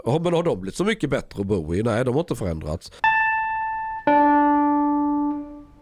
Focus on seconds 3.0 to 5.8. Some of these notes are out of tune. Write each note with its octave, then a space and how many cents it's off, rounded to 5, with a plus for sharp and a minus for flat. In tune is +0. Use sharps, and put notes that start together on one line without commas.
A5 +5
D4 -10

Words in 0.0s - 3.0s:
Ja, men har de blivit så mycket bättre att bo i? Nej, de har inte förändrats.